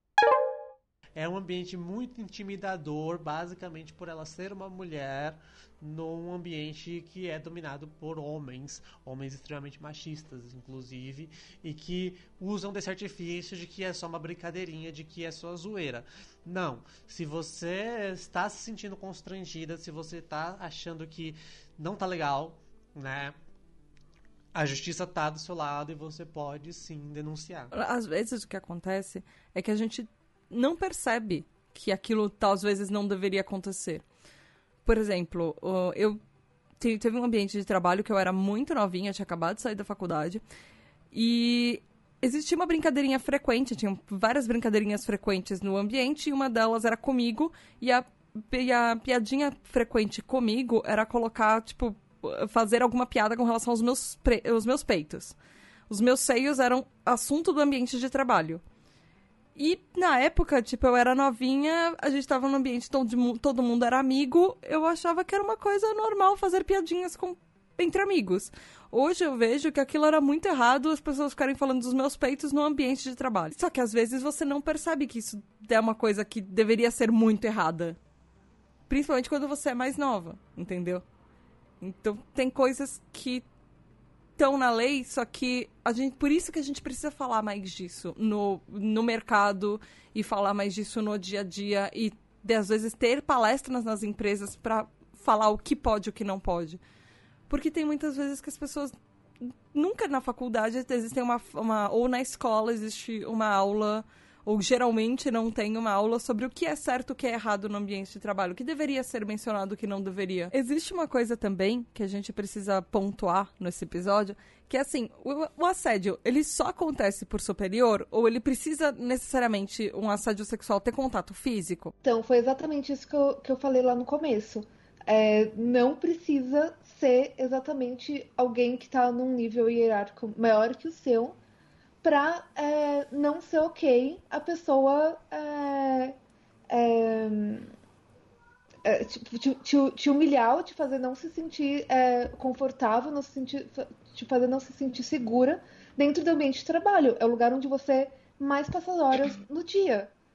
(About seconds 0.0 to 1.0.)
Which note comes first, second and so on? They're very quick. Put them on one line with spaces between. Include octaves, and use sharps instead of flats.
G#5 A#4 D5 C5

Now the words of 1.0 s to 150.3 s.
É um ambiente muito intimidador, basicamente por ela ser uma mulher num ambiente que é dominado por homens, homens extremamente machistas, inclusive, e que usam desse artifício de que é só uma brincadeirinha, de que é só zoeira. Não. Se você está se sentindo constrangida, se você está achando que não tá legal, né? a justiça está do seu lado e você pode sim denunciar. Às vezes o que acontece é que a gente não percebe que aquilo tal às vezes não deveria acontecer. Por exemplo, eu teve um ambiente de trabalho que eu era muito novinha, tinha acabado de sair da faculdade, e existia uma brincadeirinha frequente, tinha várias brincadeirinhas frequentes no ambiente, e uma delas era comigo, e a e a piadinha frequente comigo era colocar, tipo, fazer alguma piada com relação aos meus, os meus peitos. Os meus seios eram assunto do ambiente de trabalho. E na época, tipo, eu era novinha, a gente tava num ambiente onde todo mundo era amigo, eu achava que era uma coisa normal fazer piadinhas com, entre amigos. Hoje eu vejo que aquilo era muito errado as pessoas ficarem falando dos meus peitos no ambiente de trabalho. Só que às vezes você não percebe que isso é uma coisa que deveria ser muito errada. Principalmente quando você é mais nova, entendeu? Então tem coisas que estão na lei, só que a gente, por isso que a gente precisa falar mais disso no, no mercado e falar mais disso no dia a dia e às vezes ter palestras nas empresas para falar o que pode e o que não pode. Porque tem muitas vezes que as pessoas nunca na faculdade existem uma, uma ou na escola existe uma aula ou geralmente não tem uma aula sobre o que é certo o que é errado no ambiente de trabalho, o que deveria ser mencionado o que não deveria. Existe uma coisa também que a gente precisa pontuar nesse episódio, que é assim, o, o assédio, ele só acontece por superior ou ele precisa necessariamente um assédio sexual ter contato físico? Então, foi exatamente isso que eu, que eu falei lá no começo. É, não precisa ser exatamente alguém que está num nível hierárquico maior que o seu pra é, não ser ok a pessoa é, é, é te, te, te, humilhar ou te fazer não se sentir é, confortável, não se sentir, te fazer não se sentir segura dentro do ambiente de trabalho. É o lugar onde você mais passa horas no dia.